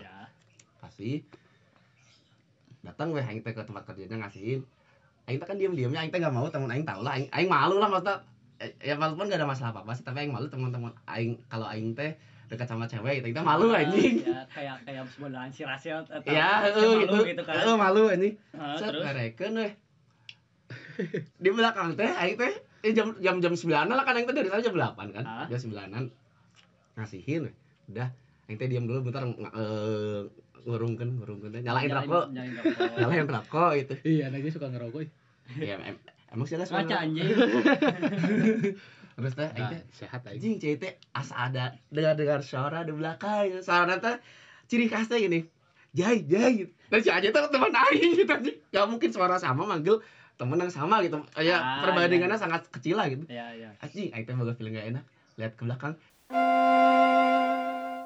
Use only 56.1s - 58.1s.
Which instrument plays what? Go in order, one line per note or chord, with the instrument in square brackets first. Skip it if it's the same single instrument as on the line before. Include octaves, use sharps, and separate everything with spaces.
[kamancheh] C4 F5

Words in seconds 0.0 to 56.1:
Ya. kasih. Datang gue aing teh ke tempat kerjanya ngasihin aing teh kan diem diemnya aing teh gak mau temen aing tahu lah. Aing, aing malu lah maksudnya. Eh, ya walaupun gak ada masalah apa apa sih tapi aing malu teman-teman aing. Kalau aing teh dekat sama cewek gitu. Teh malu anjing. Ya, kayak kayak sebenarnya si Rasel atau ya eh, malu gitu, gitu kan. Eh, malu anjing. Set terus? mereka weh. Di belakang teh aing teh eh jam jam jam sembilan lah kan aing teh dari sana jam delapan kan. Ah. jam sembilanan. Ngasihin udah aing teh diam dulu bentar ng- eh, ngurungkeun ngurungkeun teh. Nyalain rokok. Nyalain rokok. nyalain rokok itu Iya, anaknya suka ngerokok. ya em- emang sih ada Ngaca anjing. terus teh aing Nah, teh sehat aja. anjing cewek teh asa ada dengar dengar suara di belakang suara teh ciri khasnya gini jai jai dan si aja tuh teman aing gitu anjing gak mungkin suara sama manggil temen yang sama gitu Ah, perbandingannya iya. sangat kecil lah gitu Iya, iya. anjing aing teh boga feeling gak enak lihat ke belakang